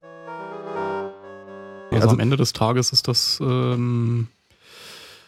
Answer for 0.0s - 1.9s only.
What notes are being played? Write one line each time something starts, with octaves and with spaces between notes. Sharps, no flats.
E3 C#5
A#4
G3
G#4
G#4
G2 A#4
G2
C#5
G3 C#5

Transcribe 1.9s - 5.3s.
Also, also am Ende des Tages ist das ähm, äh,